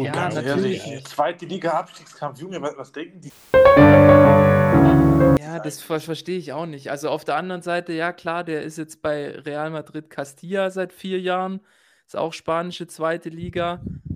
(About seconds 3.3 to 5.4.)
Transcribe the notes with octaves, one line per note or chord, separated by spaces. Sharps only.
C5
C#5
G2 D3 D5
C#5
C#5
G2 D3
D2 C#3 E3
C#3 C5